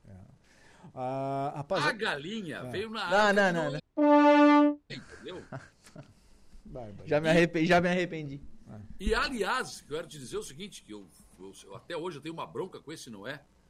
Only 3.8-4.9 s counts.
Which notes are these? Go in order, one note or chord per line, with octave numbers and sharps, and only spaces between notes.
D4